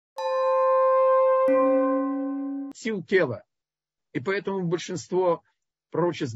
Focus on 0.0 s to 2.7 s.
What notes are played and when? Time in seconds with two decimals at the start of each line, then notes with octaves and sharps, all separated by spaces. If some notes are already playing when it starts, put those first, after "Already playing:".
0.18 C5 A5
1.48 C#4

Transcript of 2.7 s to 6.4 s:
сил тела. И поэтому большинство пророчеств